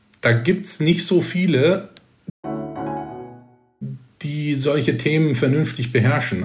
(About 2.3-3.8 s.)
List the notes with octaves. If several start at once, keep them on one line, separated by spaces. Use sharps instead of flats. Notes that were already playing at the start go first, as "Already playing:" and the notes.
D2 D3 A3 C#4 E4 F#5
D2 D3 A3 C#4 E4 F#5
G#5
F#5
B2